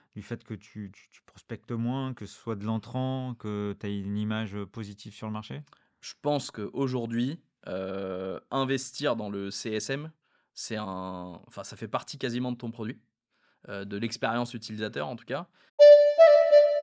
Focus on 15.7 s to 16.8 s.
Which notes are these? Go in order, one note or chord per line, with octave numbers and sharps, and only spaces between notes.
D5
E5
D5
D5